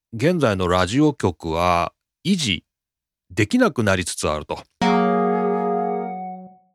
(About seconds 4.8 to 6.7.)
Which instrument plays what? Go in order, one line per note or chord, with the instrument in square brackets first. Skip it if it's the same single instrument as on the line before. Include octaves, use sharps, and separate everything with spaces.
[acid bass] F#3 [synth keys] A#3 [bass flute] G#4 [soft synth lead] F#5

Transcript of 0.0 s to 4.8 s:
現在のラジオ局は維持できなくなりつつあると。